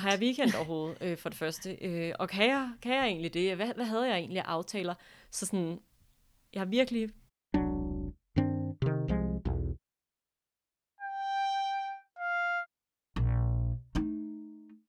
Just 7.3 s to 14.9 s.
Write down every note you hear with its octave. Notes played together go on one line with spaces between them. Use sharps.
E1 C2 F#3 D4
G2 D#3 C4 D4
C3 D#3
C2 F3 G#3
B1 E2
G5
F5
A#1
A3 D#4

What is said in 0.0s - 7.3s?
Har jeg weekend overhovedet, øh, for det første? Øh, og kan jeg, kan jeg egentlig det? Hvad, hvad havde jeg egentlig af aftaler? Så sådan, jeg har virkelig